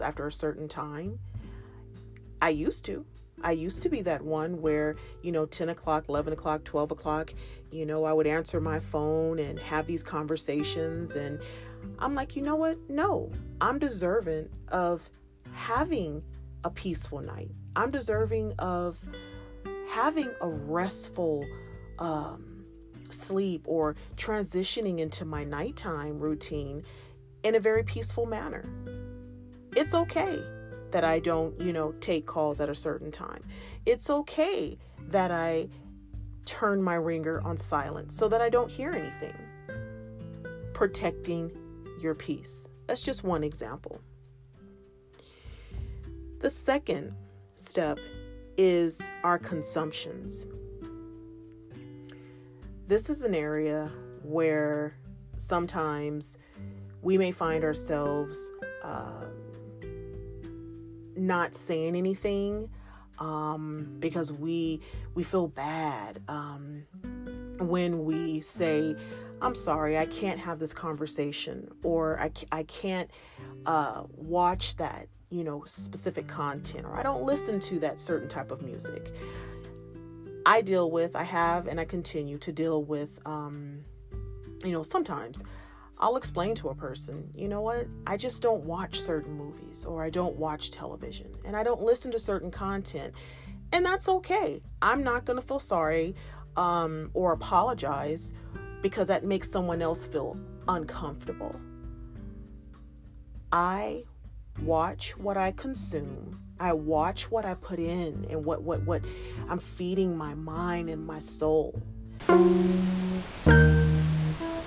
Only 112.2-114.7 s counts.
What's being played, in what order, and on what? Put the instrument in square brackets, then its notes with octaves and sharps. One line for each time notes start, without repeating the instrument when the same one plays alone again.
[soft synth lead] F#3 [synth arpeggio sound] F4 F#4
[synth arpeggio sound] D#2 A#4 G6 [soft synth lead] D#3
[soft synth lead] E4